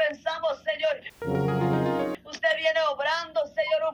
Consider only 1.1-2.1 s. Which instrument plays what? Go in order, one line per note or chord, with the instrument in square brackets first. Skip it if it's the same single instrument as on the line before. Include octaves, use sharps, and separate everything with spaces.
[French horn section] F2 C#3 F#3 [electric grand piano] A#4
[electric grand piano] A#4
G#4
F4
D#4
F4
C#5